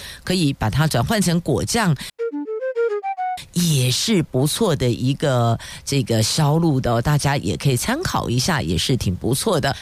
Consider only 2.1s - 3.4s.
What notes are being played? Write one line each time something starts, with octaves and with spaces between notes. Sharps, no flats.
A#4
D4
A4
C5
A#4
G#4
G5
F#5